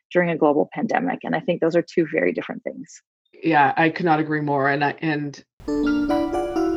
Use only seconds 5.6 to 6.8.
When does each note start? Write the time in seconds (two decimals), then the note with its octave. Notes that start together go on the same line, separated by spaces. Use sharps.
5.68 D4 A4
5.83 A#3 D4 F6
6.09 D4 E4 D5 F#5 B5
6.33 F4 G#4 D5 F#5
6.56 E4 F#4 F5